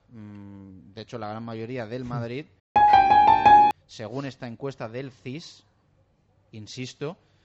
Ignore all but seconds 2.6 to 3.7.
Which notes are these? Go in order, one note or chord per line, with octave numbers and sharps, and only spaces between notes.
G#5
G5
G#5
A5
G#5